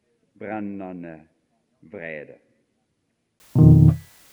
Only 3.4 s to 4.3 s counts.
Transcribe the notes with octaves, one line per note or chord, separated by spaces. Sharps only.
F2 B2 D#3